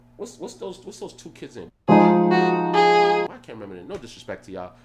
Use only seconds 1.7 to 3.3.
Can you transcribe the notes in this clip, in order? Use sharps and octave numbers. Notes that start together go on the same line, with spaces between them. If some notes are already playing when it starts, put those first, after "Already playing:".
F3 G#3 D#4 G#4
F#4
G#4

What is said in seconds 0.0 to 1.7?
What's what's those what's those two kids in?